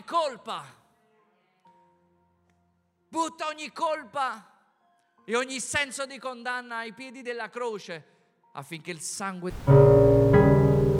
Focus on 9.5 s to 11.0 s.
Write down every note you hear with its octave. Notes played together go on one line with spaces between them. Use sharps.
A#1 C#3
D#1 G3 G#4 G#6 B6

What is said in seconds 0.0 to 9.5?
colpa. Butta ogni colpa e ogni senso di condanna ai piedi della croce affinché il sangue